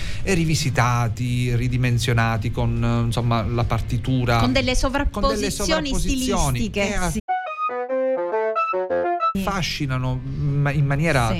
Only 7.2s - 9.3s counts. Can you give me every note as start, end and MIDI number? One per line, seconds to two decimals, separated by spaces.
7.28 7.44 78
7.47 7.69 87
7.69 7.83 59
7.89 8.14 60
8.17 8.31 53
8.32 8.49 57
8.56 8.69 88
8.73 8.83 54
8.89 9.00 41
9.04 9.14 65
9.20 9.28 88